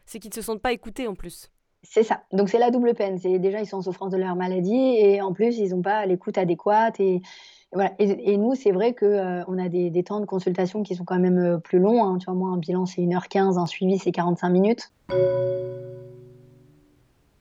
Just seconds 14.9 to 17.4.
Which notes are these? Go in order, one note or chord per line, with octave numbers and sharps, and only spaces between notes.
B2 D3 F#4 C#5 B5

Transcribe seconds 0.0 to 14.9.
C'est qu'ils ne se sentent pas écoutés en plus. C'est ça. Donc c'est la double peine. C'est déjà ils sont en souffrance de leur maladie et en plus ils n'ont pas l'écoute adéquate et, voilà. Et, nous c'est vrai que euh, on a des, temps de consultation qui sont quand même euh, plus longs. Hein. Tu vois moi un bilan c'est 1h15, un suivi c'est 45 minutes.